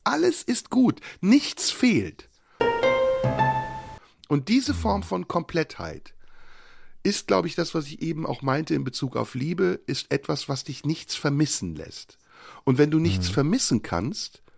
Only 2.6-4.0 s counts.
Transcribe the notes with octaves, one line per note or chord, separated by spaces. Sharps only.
A#4
C5
C2
A5